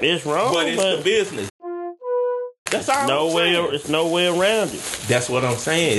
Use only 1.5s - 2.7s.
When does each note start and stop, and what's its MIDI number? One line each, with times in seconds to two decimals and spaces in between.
1.62 1.89 65
2.02 2.45 71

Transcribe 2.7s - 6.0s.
That's all. No I'm way, saying. it's no way around it. That's what I'm saying.